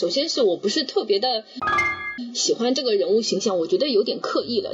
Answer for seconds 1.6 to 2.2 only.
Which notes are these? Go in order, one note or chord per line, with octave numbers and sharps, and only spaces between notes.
D#6
G#6
D6
C7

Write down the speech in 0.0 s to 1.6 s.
首先是我不是特别的